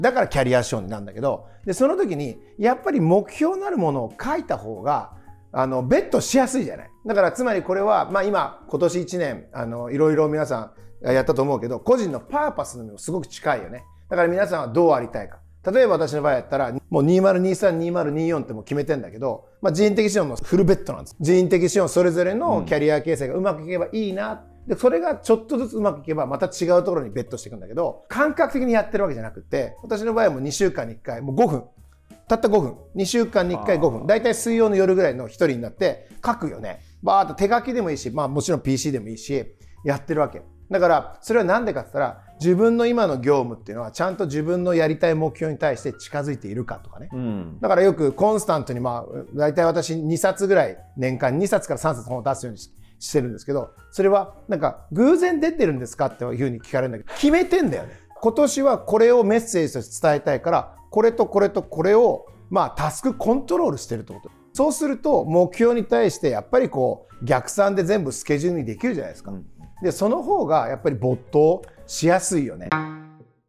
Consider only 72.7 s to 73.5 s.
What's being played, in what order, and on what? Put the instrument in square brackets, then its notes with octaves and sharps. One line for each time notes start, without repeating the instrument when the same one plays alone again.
[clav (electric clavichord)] D#3